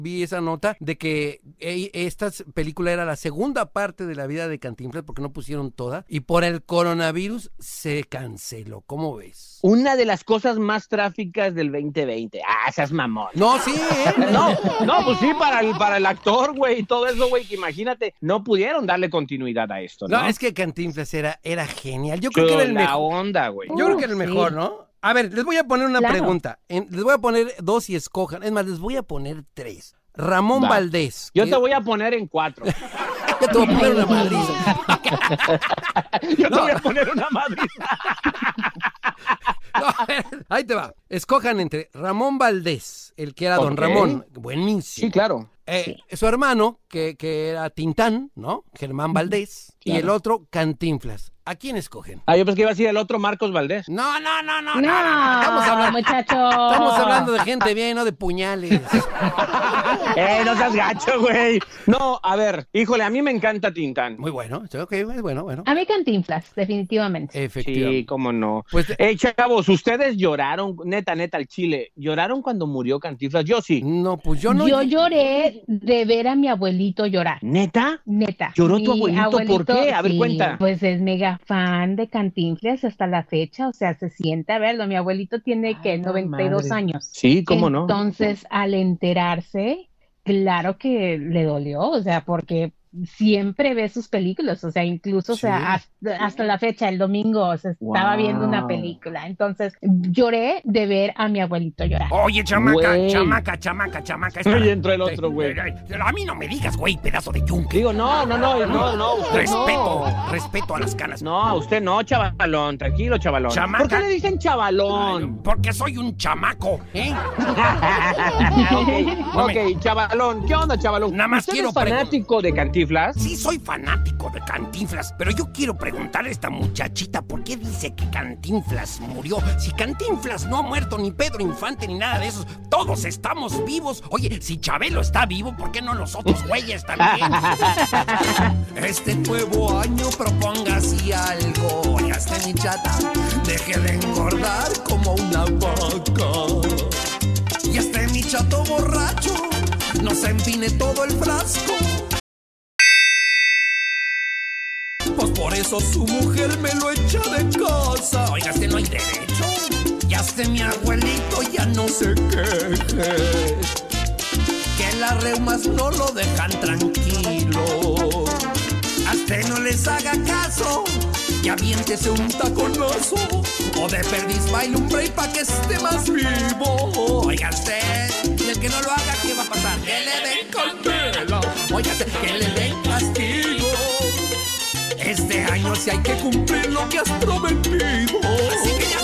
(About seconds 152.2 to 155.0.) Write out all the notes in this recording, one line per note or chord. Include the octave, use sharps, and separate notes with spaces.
G6 B6 C#7 D#7 E7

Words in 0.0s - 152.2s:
vi esa nota de que esta película era la segunda parte de la vida de Cantinflas porque no pusieron toda y por el coronavirus se canceló, ¿cómo ves? Una de las cosas más tráficas del 2020. Ah, esas mamón. No, sí, ¿eh? No, no, pues sí, para el, para el actor, güey, y todo eso, güey, que imagínate, no pudieron darle continuidad a esto, ¿no? No, es que Cantinflas era, era genial. Yo creo que era el la mejor. onda, güey. Yo creo que era el Uh, sí. mejor, ¿no? A ver, les voy a poner una Claro. pregunta. En- les voy a poner dos y escojan. Es más, les voy a poner tres. Ramón Va. Valdés. Yo que- te voy a poner en cuatro. Yo te voy a poner una madriza. Yo te No. voy a poner una madre. No, a ver, ahí te va. Escojan entre Ramón Valdés, el que era Don Ok. Ramón, buenísimo. Sí, claro. Eh, Su hermano, que, que era Tintán, ¿no? Germán Valdés. Y el otro, Cantinflas. ¿A quién escogen? Ah, yo pensé que iba a decir el otro Marcos Valdés. No, no, no, no, no. No, Estamos hablando, muchacho. estamos hablando de gente bien, no de puñales. ¡Eh, no seas gacho, güey! No, a ver, híjole, a mí me encanta Tintán. Muy bueno, ok, es bueno, bueno. A mí Cantinflas, definitivamente. Efectivamente. Sí, cómo no. Pues, Eh, chavos, ustedes lloraron, neta, neta, al chile, ¿lloraron cuando murió Cantinflas? Yo sí. no, pues yo no. Yo lloré de ver a mi abuelito llorar. ¿Neta? Neta. ¿Lloró tu Mi abuelito? ¿Por qué? A ver, sí, cuenta. Pues es mega fan de Cantinflas hasta la fecha, o sea, se siente a verlo. Mi abuelito tiene que 92 madre. años. Sí, cómo no. Entonces, al enterarse, claro que le dolió, o sea, porque siempre ve sus películas, o sea, incluso, o sea, hasta, hasta la fecha, el domingo, se estaba Wow. viendo una película. Entonces, lloré de ver a mi abuelito llorar. Oye, chamaca, Güey. chamaca, chamaca, chamaca. Ahí entró el otro, güey. A mí no me digas, güey, pedazo de yunque. Digo, no, no, no, no, no. usted Respeto, no. respeto a las canas. No, usted no, chavalón, tranquilo, chavalón. Chamaca. ¿Por qué le dicen chavalón? Porque soy un chamaco, ¿eh? ok, ok, chavalón, ¿qué onda, chavalón? Nada más ¿Usted quiero es fanático de Cantinflas? Cantinflas? Sí, soy fanático de Cantinflas, pero yo quiero preguntarle a esta muchachita por qué dice que Cantinflas murió. Si Cantinflas no ha muerto, ni Pedro Infante, ni nada de esos, todos estamos vivos. Oye, si Chabelo está vivo, ¿por qué no los otros güeyes también? Este nuevo año proponga así algo. Ya esté mi chata, deje de engordar como una vaca. Y este mi chato borracho, no se empine todo el frasco.